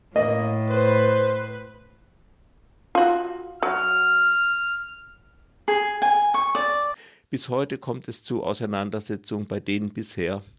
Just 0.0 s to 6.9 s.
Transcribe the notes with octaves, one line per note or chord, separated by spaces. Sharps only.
A2 A#3 D#5
B4 C5
F4 F#4
F#3 F6
G#4
G#5
C#6
D5